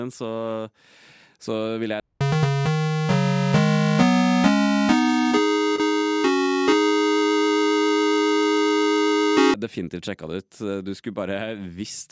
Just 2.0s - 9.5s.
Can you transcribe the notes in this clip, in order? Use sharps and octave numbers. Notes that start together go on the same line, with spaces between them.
C#3
D#3
C#3
D#3
C#3 F#3
D#3 G#3
F#3 B3
G#3 C#4
B3 D#4
D#4 G#4
D#4 G#4
C#4 F#4
D#4 G#4
C#4 F#4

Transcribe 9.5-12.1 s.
jeg definitivt sjekka det ut. Du skulle bare visst